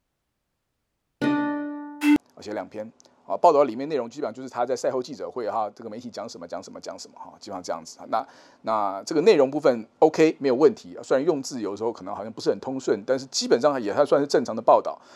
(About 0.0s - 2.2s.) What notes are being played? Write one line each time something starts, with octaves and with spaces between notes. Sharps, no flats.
D4 D#5
D4